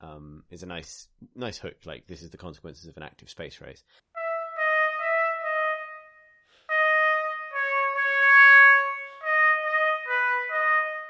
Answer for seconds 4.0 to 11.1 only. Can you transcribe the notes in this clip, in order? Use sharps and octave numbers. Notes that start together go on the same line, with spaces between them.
E5
D#5
E5
D#5
D#5
C#5
C#5
D#5
D#5
B4
D#5